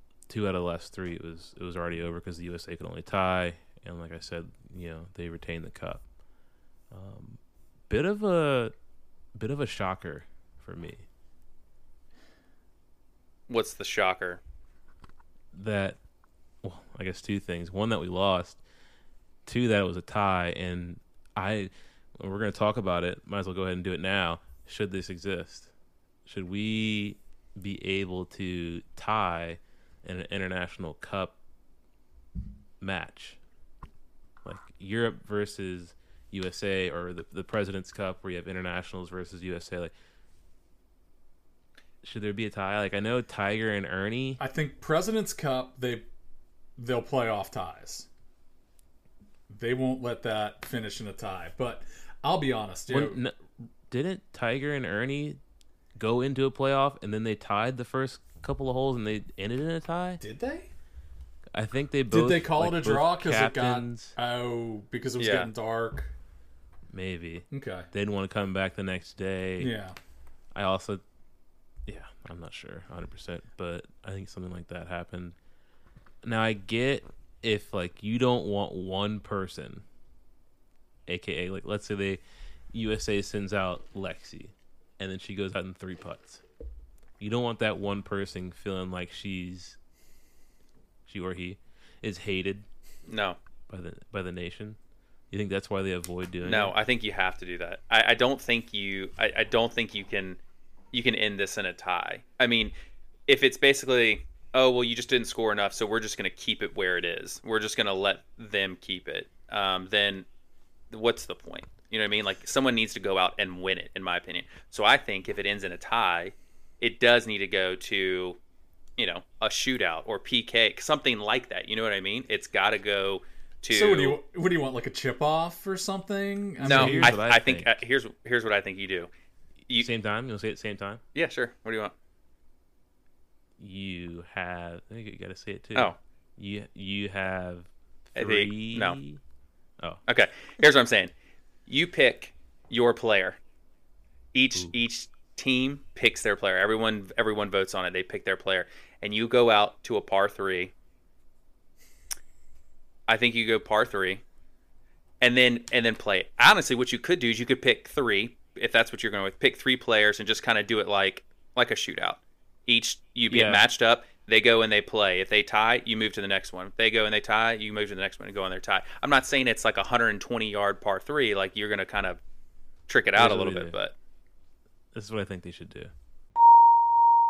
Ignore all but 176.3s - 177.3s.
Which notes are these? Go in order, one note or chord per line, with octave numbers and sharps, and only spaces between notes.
A#5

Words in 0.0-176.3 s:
two out of the last three, it was it was already over because the USA could only tie, and like I said, you know they retained the cup. Um, bit of a bit of a shocker for me What's the shocker? that well, I guess two things. One that we lost, two that it was a tie, and I we're going to talk about it. Might as well go ahead and do it now. Should this exist? Should we be able to tie in an international cup match, like Europe versus USA, or the the President's Cup, where you have internationals versus USA? Like, should there be a tie? Like, I know Tiger and Ernie. I think President's Cup they they'll play off ties. They won't let that finish in a tie. But I'll be honest, you know, When, n- didn't Tiger and Ernie go into a playoff and then they tied the first couple of holes and they ended in a tie? did they? I think they both Did they call like, it a draw because it got oh because it was Yeah. getting dark? Maybe Okay. they didn't want to come back the next day. Yeah. I also, yeah, I'm not sure 100, percent but I think something like that happened. Now I get if like you don't want one person, aka like let's say they USA sends out Lexi, and then she goes out in three putts. You don't want that one person feeling like she's she or he is hated No, by the by the nation. You think that's why they avoid doing no, it? I think you have to do that. I, I don't think you. I, I don't think you can. You can end this in a tie. I mean, if it's basically, oh well, you just didn't score enough, so we're just going to keep it where it is. We're just going to let them keep it. Um, then what's the point? You know what I mean? Like someone needs to go out and win it, in my opinion. So I think if it ends in a tie, it does need to go to, you know, a shootout or PK, something like that. You know what I mean? It's got to go to. So what do you what do you want like a chip off or something? I no, mean, I, I I think, think. uh, here's here's what I think you do. You, Same time, you'll say it same time. yeah, sure. What do you want? You have. I think you got to say it too. Oh. you you have I think- three. no. Oh, Okay, here's what I'm saying. You pick your player. Each Ooh. each team picks their player. Everyone everyone votes on it. They pick their player, and you go out to a par three. I think you go par three, and then and then play. Honestly, what you could do is you could pick three if that's what you're going with. Pick three players and just kind of do it like like a shootout. Each you get Yeah. matched up. They go and they play. If they tie, you move to the next one. If they go and they tie, you move to the next one and go on their tie. I'm not saying it's like a 120 yard par three. Like you're going to kind of trick it out Here's a little bit, do. but this is what I think they should do.